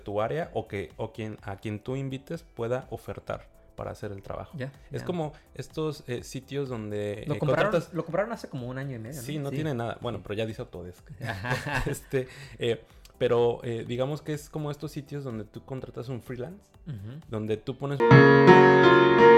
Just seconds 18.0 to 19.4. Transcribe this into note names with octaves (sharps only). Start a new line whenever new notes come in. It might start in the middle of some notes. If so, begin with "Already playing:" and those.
Already playing: A#3 F4
C#3
F#3
F4
A#3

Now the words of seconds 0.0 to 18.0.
tu área o que o quien a quien tú invites pueda ofertar para hacer el trabajo. Es como estos eh, sitios donde Lo eh, compraron, contratas- lo compraron hace como un año y medio. Sí, no tiene nada. Bueno, pero ya dice Autodesk. este, eh, pero eh, digamos que es como estos sitios donde tú contratas un freelance, donde tú pones